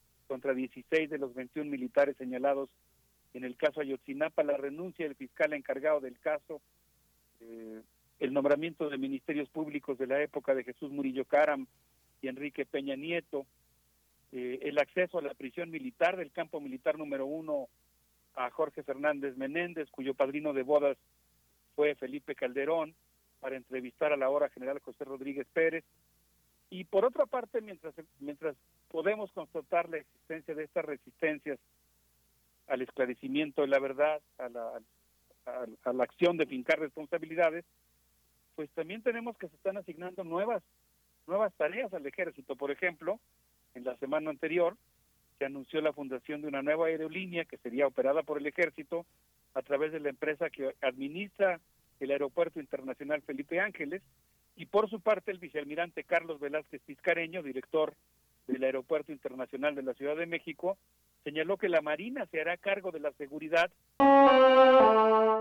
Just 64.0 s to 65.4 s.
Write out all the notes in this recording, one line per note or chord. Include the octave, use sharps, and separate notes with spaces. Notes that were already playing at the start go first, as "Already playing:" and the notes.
Already playing: C#4
C4
A3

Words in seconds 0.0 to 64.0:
contra 16 de los 21 militares señalados en el caso Ayotzinapa, la renuncia del fiscal encargado del caso, eh, el nombramiento de ministerios públicos de la época de Jesús Murillo Caram y Enrique Peña Nieto, eh, el acceso a la prisión militar del campo militar número uno a Jorge Fernández Menéndez, cuyo padrino de bodas fue Felipe Calderón, para entrevistar a la hora general José Rodríguez Pérez. Y por otra parte, mientras, mientras podemos constatar la existencia de estas resistencias al esclarecimiento de la verdad, a la, a la acción de fincar responsabilidades, pues también tenemos que se están asignando nuevas nuevas tareas al ejército. Por ejemplo, en la semana anterior se anunció la fundación de una nueva aerolínea que sería operada por el ejército a través de la empresa que administra el Aeropuerto Internacional Felipe Ángeles y por su parte el vicealmirante Carlos Velázquez Pizcareño, director del Aeropuerto Internacional de la Ciudad de México, señaló que la Marina se hará cargo de la seguridad